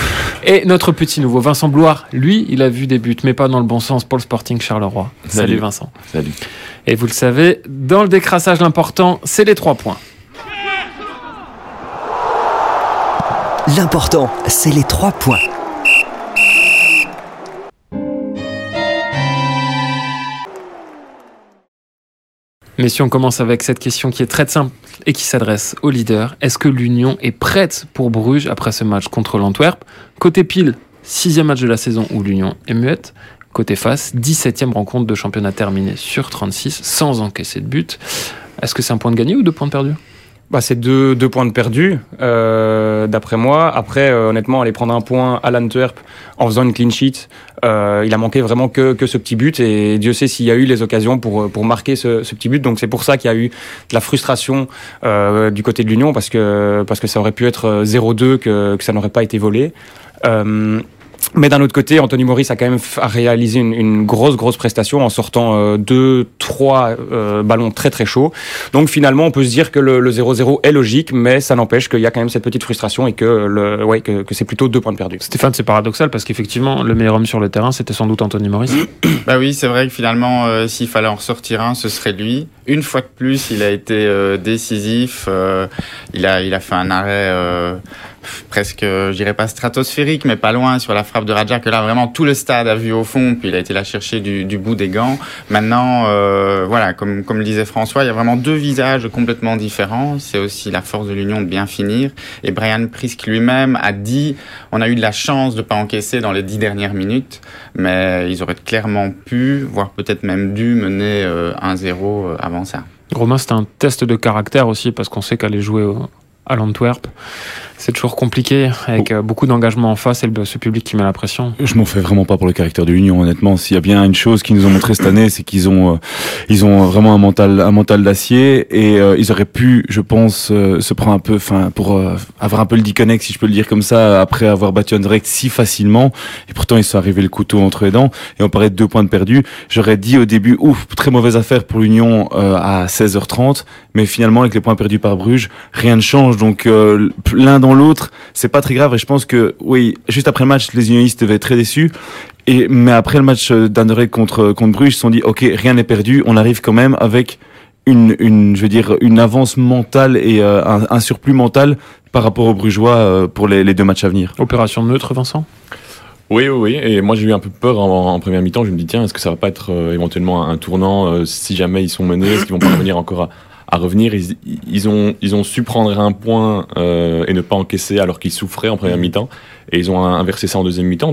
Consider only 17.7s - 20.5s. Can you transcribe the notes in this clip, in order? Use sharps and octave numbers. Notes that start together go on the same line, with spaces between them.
G#3 C4 D4
G#2 C#5 D#5
E4 D5 E5 F5 A#5
C#3 C4 G5 A5 B5